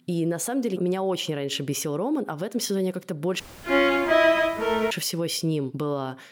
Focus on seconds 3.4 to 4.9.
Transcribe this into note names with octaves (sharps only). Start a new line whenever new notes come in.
C#4 F4
E4 D#5
A3 A#4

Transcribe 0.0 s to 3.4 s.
И на самом деле меня очень раньше бесил Роман, а в этом сезоне как-то больше